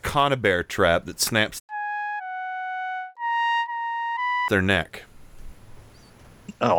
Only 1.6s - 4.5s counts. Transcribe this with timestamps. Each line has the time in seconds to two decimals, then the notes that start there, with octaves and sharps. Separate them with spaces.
1.72 G#5
2.21 F#5
3.19 A#5
3.69 A#5
4.18 B5